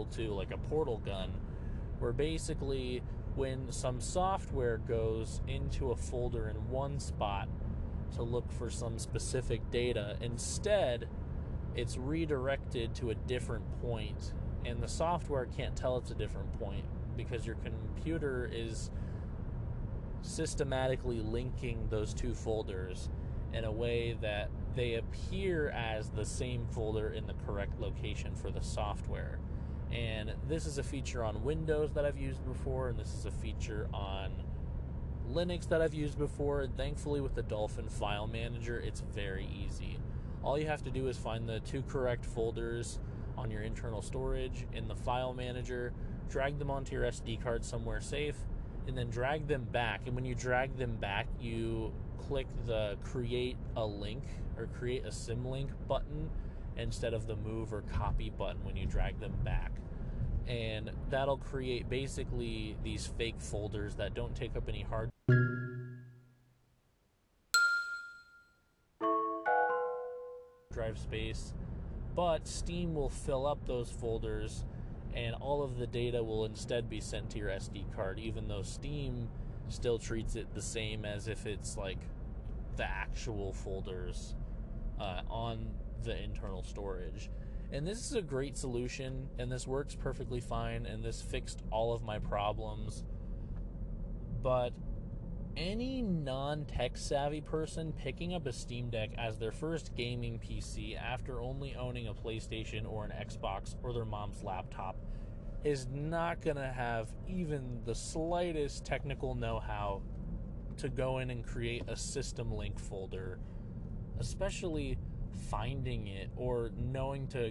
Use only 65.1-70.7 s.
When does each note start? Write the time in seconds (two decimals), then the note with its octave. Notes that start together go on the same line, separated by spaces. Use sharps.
65.29 B2 F6 G#6
67.54 F6
69.01 E4 A4 E5 C#6
69.46 B4 D#5 F5 F#5 G#5 F#6
69.69 B4 C6